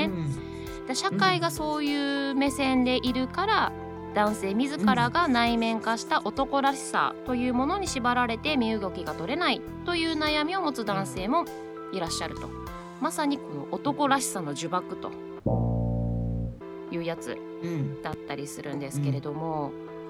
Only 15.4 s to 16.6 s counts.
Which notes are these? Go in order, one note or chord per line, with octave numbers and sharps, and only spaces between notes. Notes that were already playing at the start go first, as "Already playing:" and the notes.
A#1